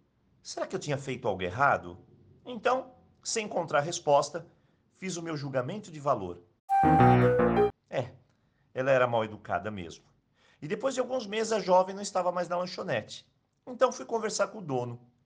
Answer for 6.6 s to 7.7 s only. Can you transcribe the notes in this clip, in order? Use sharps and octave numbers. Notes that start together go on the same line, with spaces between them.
G5
E2 D#3 C4
B1 B2
B4
A#1 A#2
G#4 G5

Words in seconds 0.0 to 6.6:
Será que eu tinha feito algo errado? Então, sem encontrar resposta, fiz o meu julgamento de valor.